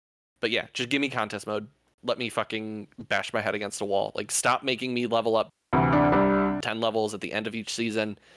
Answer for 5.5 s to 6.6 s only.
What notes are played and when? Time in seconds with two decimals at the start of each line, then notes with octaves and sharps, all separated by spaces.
5.73 D2 C3 E3
5.93 D4
6.12 C2 C3 G3 D4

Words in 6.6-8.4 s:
10 levels at the end of each season